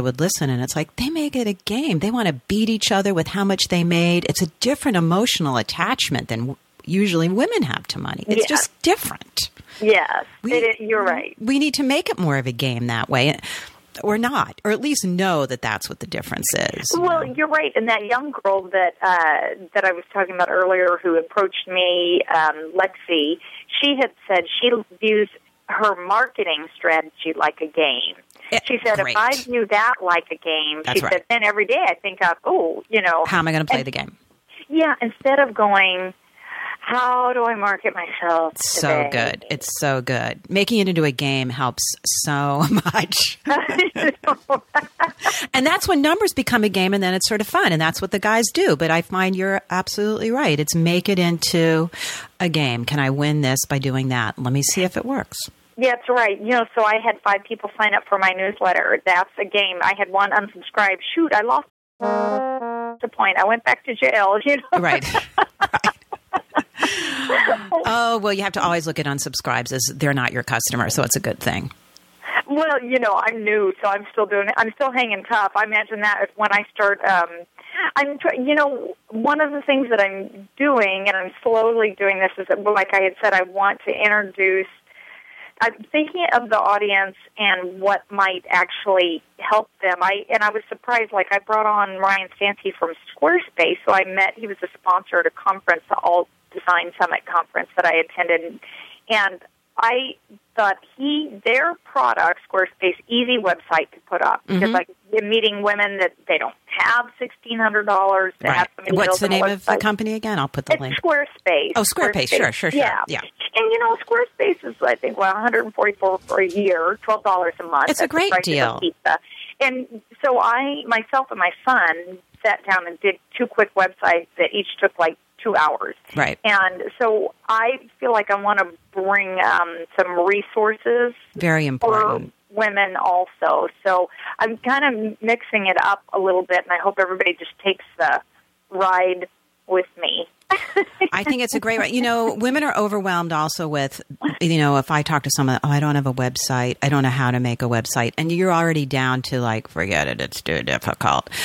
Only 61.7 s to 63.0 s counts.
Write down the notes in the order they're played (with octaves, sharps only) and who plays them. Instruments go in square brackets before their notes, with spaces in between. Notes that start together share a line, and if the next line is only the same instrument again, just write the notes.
[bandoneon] G#3 [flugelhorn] A#3
[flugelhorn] C4
A#3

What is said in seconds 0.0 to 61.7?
of would listen, and it's like they make it a game. They want to beat each other with how much they made. It's a different emotional attachment than usually women have to money. It's yeah. just different. Yes, we, it, you're right. We need to make it more of a game that way. Or not, or at least know that that's what the difference is. Well, you're right. And that young girl that uh, that I was talking about earlier, who approached me, um, Lexi, she had said she views her marketing strategy like a game. It, she said, great. if I view that like a game, That's she right. said, then every day I think of, oh, you know, how am I going to play and, the game? Yeah, instead of going, how do I market myself? So good. It's so good. Making it into a game helps so much. and that's when numbers become a game and then it's sort of fun. And that's what the guys do. But I find you're absolutely right. It's make it into a game. Can I win this by doing that? Let me see if it works. Yeah, that's right. You know, so I had five people sign up for my newsletter. That's a game. I had one unsubscribe. Shoot, I lost